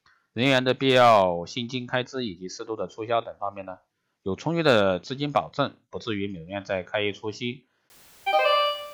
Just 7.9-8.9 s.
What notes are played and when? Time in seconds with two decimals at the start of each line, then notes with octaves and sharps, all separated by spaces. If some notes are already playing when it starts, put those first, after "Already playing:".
8.27 G5
8.33 D#5
8.39 C5
8.45 D5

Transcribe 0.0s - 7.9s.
人员的必要薪金开支以及适度的促销等方面呢，有充裕的资金保证，不至于美容院在开业初期。